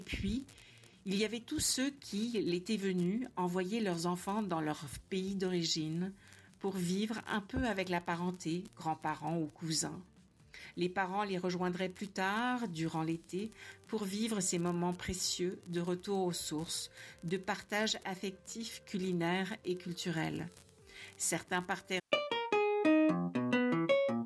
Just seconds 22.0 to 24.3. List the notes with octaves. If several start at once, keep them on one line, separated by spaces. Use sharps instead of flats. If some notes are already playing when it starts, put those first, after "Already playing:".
D5
A#4
G#4
D#4
F2
B2
B3
E3
C#5
A#2